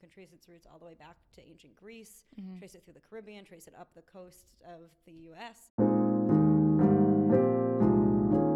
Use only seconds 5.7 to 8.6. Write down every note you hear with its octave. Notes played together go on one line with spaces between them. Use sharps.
A#2 G#3 C4 D#4 G#4
D#2 D#3 G#3 D#4
G#2 D#3 G3 A#3
A#2 F3 C4 G4
C2 A#2 F3 G#3 D#4
D#3 A#3 C#4 F4 G#4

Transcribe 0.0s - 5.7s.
can trace its roots all the way back to ancient Greece, trace it through the Caribbean, trace it up the coast of the U.S.